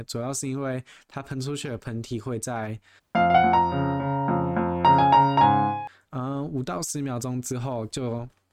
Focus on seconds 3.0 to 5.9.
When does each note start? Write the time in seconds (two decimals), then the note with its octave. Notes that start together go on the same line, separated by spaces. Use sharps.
3.15 F2 F5
3.30 F5
3.34 F#5
3.44 F2
3.53 A#5
3.72 C#3
4.00 C#3
4.28 F2
4.57 F2
4.85 C#3 A#5
4.98 G#5
5.12 C#3 A#5
5.37 A#5
5.41 G#2 G#5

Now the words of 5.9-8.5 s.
嗯五到十秒钟之后就